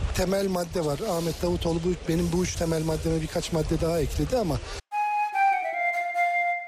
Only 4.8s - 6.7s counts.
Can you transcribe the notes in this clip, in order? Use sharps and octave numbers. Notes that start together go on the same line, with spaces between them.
G#5
G5
F#5
E5
F5
F5
F5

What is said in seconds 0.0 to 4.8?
temel madde var. Ahmet Davutoğlu bu, benim bu üç temel maddeme birkaç madde daha ekledi ama